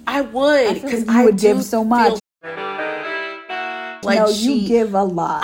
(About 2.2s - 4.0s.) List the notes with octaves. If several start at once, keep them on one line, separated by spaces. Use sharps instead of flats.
G2 E3
D3 G3
D3 D#3 G#3 B3 D#4
G3 E4
A#3 E4 F#4